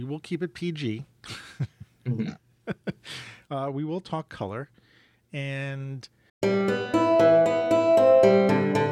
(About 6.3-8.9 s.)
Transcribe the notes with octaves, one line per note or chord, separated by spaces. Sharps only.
G3
B3
E4
E3
B3
E4
C4
G3
D3
D3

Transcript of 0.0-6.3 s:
will keep it PG. uh, we will talk color, and